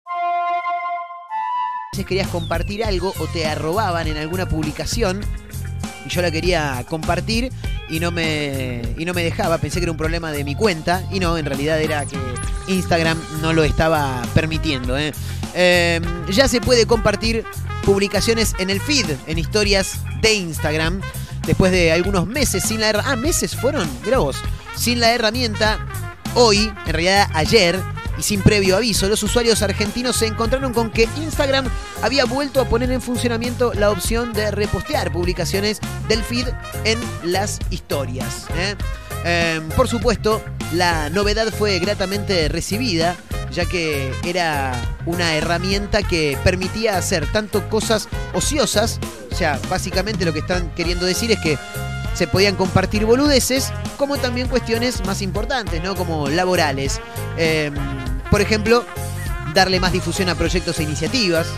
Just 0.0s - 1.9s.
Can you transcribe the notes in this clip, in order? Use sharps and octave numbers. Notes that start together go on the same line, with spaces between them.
F5 C6
A5 B5